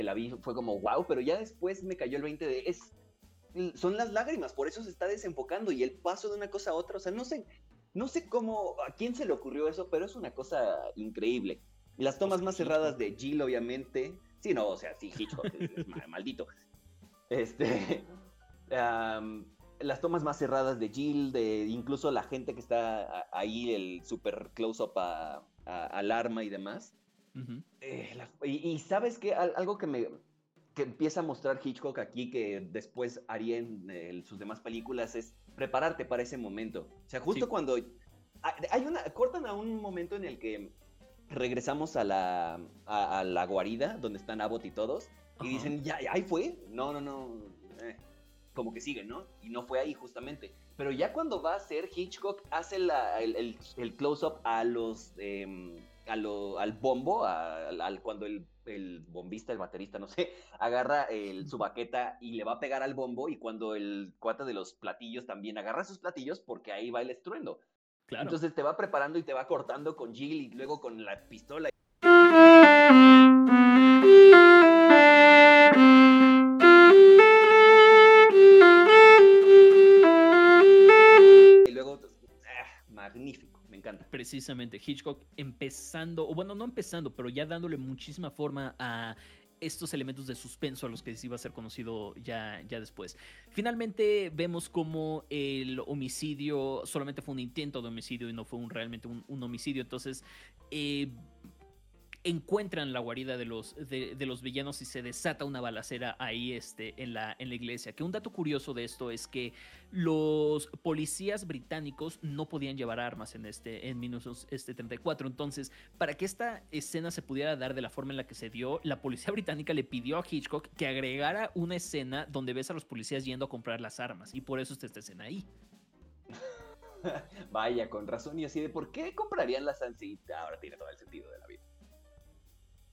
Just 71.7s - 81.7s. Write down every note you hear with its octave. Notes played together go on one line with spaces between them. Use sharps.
F4
E4
D4
C4
B3
C4
G4
F4
E4
D4
C4
F4
G4
A4
A4
G4
F4
A4
G4
G4
G4
E4
F4
G4
A4
G4